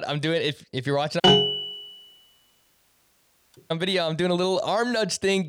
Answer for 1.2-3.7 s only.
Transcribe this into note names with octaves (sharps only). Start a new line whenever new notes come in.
C#3 F#3 F#7